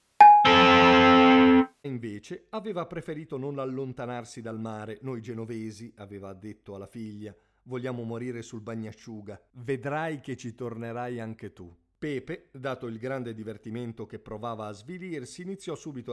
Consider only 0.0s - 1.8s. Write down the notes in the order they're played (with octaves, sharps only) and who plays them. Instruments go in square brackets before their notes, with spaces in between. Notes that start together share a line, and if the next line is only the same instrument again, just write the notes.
[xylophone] G#5
[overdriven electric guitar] C4 A4